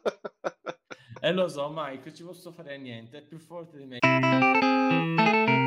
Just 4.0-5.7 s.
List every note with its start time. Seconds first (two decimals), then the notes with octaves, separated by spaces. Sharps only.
4.04 C3 E4
4.23 E4
4.32 C4
4.42 G4
4.55 A4
4.62 C4 G#4
4.91 E3
5.18 A3 A4
5.26 G#4
5.33 A4
5.47 C3 A#4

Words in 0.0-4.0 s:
E eh, lo so, Mike, ci posso fare niente, è più forte di me.